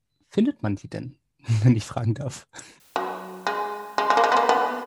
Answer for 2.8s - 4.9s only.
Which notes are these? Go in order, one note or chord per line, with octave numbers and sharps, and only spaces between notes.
F#3
G#3
G#3
G#3
A#3
G#3
B3
A#3
B3